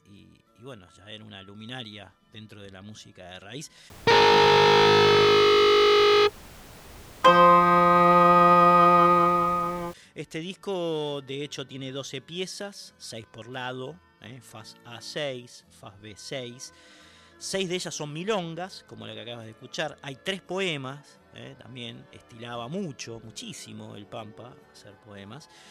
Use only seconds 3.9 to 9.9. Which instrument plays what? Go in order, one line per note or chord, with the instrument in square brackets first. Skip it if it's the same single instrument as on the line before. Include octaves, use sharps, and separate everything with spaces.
[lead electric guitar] G#4 A#4
[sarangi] F3 [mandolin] C5 [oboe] D#6